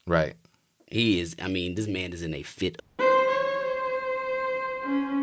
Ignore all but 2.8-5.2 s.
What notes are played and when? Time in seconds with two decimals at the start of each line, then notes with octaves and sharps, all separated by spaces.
2.99 C5
3.30 C#5
3.61 C5
4.84 C#4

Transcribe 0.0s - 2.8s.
Right. He is. I mean, this man is in a fit